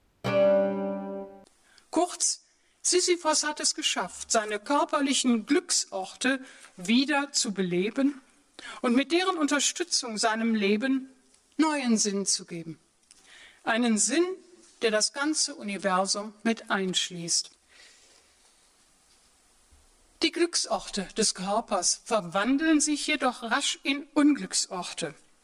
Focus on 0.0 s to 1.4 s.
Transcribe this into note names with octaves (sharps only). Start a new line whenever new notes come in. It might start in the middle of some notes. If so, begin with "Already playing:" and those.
G3 C#4 D4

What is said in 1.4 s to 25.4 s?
Kurz, Sisyphos hat es geschafft, seine körperlichen Glücksorte wieder zu beleben und mit deren Unterstützung seinem Leben neuen Sinn zu geben. Einen Sinn, der das ganze Universum mit einschließt. Die Glücksorte des Körpers verwandeln sich jedoch rasch in Unglücksorte,